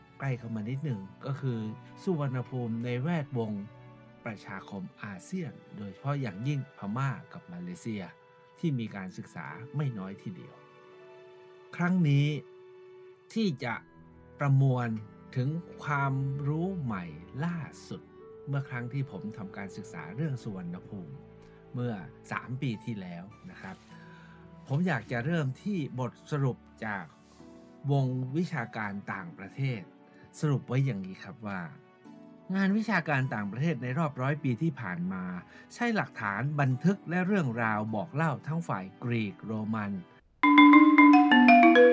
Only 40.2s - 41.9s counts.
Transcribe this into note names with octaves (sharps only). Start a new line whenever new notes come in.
D4
D4
D#4
D4
F#5
B3
F5
E4
B4